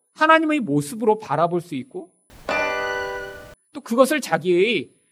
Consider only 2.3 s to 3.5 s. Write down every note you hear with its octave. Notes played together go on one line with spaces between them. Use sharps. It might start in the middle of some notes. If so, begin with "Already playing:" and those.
D4 G4 B4 D#5 A5 D#6 F#6 D7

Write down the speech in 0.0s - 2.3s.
하나님의 모습으로 바라볼 수 있고